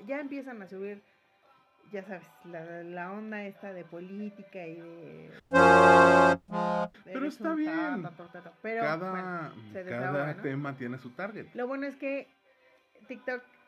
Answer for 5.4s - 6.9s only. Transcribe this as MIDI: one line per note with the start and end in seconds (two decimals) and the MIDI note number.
5.53 6.32 42
5.53 6.32 53
5.53 6.32 61
5.53 6.32 72
6.51 6.84 53
6.51 6.84 56